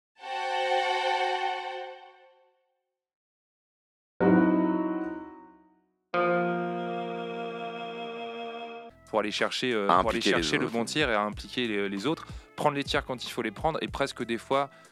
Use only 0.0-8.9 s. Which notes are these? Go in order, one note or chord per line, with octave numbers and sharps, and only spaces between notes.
F#4 C5 F#5 G5 A5
F#3 C4 D#4 E4 F#4
F3 A#3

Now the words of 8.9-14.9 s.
pour aller chercher, euh, pour aller chercher le bon tir et à impliquer les, les autres, prendre les tirs quand il faut les prendre et presque des fois,